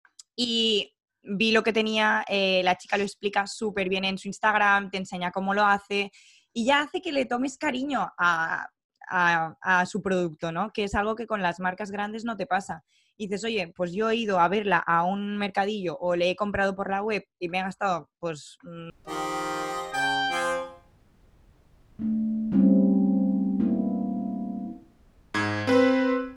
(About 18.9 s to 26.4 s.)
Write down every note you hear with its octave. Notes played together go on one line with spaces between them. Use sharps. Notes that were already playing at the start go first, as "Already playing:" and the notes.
D#3 F3 G4 D#5
C#3 G5 A5
F3 C4 G#5
A3 D4
G3 C4 C#4 E4
A#3 B3 D4 E4
G#2 G#6
C4 B4